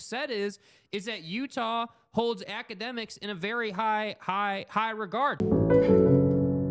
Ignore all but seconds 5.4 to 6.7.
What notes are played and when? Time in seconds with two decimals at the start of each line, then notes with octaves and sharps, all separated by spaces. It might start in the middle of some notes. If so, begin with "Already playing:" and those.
Already playing: A1 G#2 F#3 A3
5.51 A1
5.70 C#4 B4
5.88 F#2 A4
6.06 C#3 B4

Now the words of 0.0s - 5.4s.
said is is that Utah holds academics in a very high, high, high regard